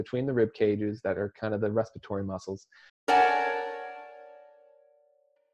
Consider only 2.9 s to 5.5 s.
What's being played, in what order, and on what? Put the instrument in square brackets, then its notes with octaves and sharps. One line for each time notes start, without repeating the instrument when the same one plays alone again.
[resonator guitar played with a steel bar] A#4 C#5 D5 F#5 G#5 A5